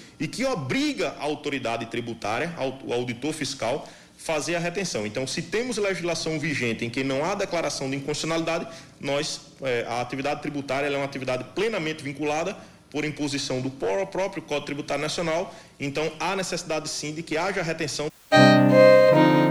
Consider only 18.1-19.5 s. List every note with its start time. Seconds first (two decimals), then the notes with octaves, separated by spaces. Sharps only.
18.32 C3 G3 D4 D#5 G5
18.71 C5 D#5
19.11 D3 F3 C4 D#4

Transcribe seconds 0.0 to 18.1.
e que obriga a autoridade tributária, o auditor fiscal, fazer a retenção. Então, se temos legislação vigente em que não há declaração de inconstitucionalidade, nós, é, a atividade tributária é uma atividade plenamente vinculada por imposição do próprio Código Tributário Nacional, então há necessidade sim de que haja retenção